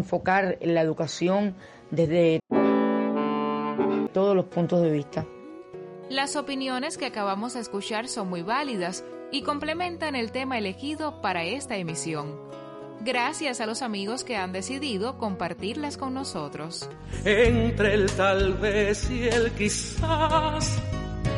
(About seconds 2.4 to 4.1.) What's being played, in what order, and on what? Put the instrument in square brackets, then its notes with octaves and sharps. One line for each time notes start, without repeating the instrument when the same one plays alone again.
[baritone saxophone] E3 [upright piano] A3 C#4 G4 D5
[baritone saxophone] D3
[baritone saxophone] C#3 [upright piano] A3 D4 G4
[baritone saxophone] D3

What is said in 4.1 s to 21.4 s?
todos los puntos de vista. Las opiniones que acabamos de escuchar son muy válidas y complementan el tema elegido para esta emisión. Gracias a los amigos que han decidido compartirlas con nosotros. Entre el tal vez y el quizás